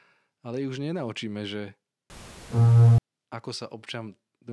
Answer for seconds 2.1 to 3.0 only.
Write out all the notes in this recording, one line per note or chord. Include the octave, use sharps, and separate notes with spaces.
A#2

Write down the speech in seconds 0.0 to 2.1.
ale ich už nenaučíme, že